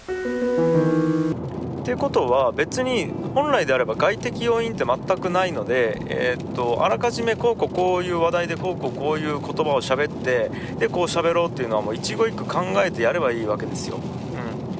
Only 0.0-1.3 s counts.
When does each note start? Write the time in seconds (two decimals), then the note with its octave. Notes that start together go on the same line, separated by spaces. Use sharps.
0.08 F#4
0.25 B3
0.42 B3
0.58 E3
0.74 D#3